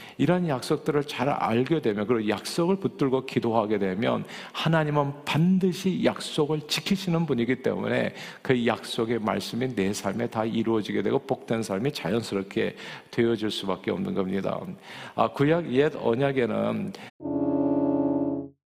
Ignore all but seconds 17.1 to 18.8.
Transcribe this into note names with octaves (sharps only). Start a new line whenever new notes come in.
F2 C#3 C#4 D4 E4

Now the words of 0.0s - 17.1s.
이런 약속들을 잘 알게 되면 그리고 약속을 붙들고 기도하게 되면 하나님은 반드시 약속을 지키시는 분이기 때문에 그 약속의 말씀이 내 삶에 다 이루어지게 되고 복된 삶이 자연스럽게 되어질 수밖에 없는 겁니다. 아, 구약 옛 언약에는